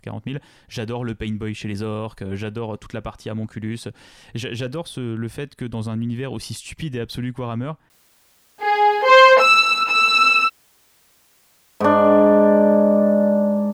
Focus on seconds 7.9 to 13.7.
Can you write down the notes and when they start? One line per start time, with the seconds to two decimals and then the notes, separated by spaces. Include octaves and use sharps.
8.63 G#4
9.06 C5
9.41 E6
9.90 E6
11.80 G#2 D4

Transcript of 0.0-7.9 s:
40 000. J'adore le Pain Boy chez les orques, j'adore toute la partie Amonculus. J'a- J'adore le fait que dans un univers aussi stupide et absolu que Warhammer,